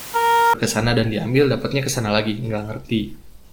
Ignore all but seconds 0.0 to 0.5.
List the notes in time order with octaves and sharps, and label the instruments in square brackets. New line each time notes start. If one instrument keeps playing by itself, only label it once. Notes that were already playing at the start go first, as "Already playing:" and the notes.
[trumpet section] A#4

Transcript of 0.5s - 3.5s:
ke sana dan diambil dapatnya ke sana lagi. Nggak ngerti